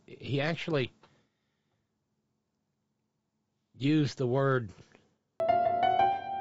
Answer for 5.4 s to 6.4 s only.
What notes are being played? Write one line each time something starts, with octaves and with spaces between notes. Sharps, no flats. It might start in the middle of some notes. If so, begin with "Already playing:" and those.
Already playing: E5
F5
F5
F#5
G5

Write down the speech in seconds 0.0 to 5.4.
he he actually used the word